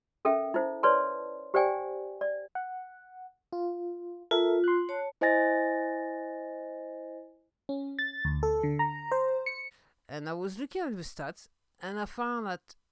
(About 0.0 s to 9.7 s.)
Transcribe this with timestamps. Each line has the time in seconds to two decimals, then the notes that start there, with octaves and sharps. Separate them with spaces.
0.25 C#4 A4 A#4 E5 G5
0.54 D#4 E4 C5
0.83 B4 C#5 D5 A5 C6
1.54 G4 C5 D5 G5 G#5
2.21 D5
2.55 F#5
3.53 F4
4.31 F4 A4 A#4 E5
4.64 C6 F#6
4.89 C#5 A5
5.21 E4 C5 D#5 G#5 A6 A#6
7.69 C#4
7.99 A6
8.25 D2
8.43 A4
8.63 D3
8.79 A#5
9.12 C5
9.46 C#7